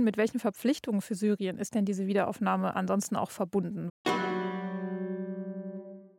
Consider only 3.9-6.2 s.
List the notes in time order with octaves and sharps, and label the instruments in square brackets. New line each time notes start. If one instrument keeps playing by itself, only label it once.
[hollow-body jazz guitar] F#3 G3 F#4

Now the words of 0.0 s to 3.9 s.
Mit welchen Verpflichtungen für Syrien ist denn diese Wiederaufnahme ansonsten auch verbunden?